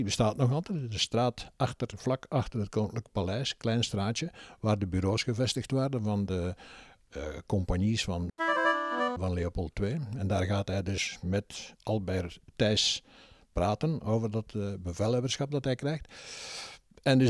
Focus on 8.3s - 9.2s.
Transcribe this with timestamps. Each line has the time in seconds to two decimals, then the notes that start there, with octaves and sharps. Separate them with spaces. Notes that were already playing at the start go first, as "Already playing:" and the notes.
8.39 E4 E5
8.48 D5
8.55 E4 C5
8.64 D5
8.73 D4
8.91 B3
8.99 D5